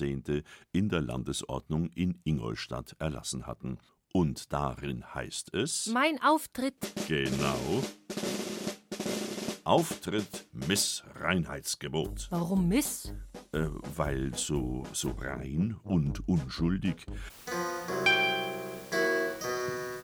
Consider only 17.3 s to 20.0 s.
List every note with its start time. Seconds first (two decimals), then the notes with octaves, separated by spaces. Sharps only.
17.47 F3 B3
17.88 C2 F#3
18.06 G5
18.92 D#2 E4 F#4
19.41 B2 D#5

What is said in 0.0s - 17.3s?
in der Landesordnung in Ingolstadt erlassen hatten. Und darin heißt es Mein Auftritt Genau. Auftritt Miss Reinheitsgebot. Warum Miss? Äh, weil so, so rein und unschuldig.